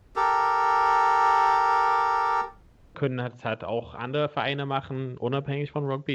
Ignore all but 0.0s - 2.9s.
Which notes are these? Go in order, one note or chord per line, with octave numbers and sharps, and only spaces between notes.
G4 A4 A#4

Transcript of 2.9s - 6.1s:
Können es halt auch andere Vereine machen, unabhängig von Rugby?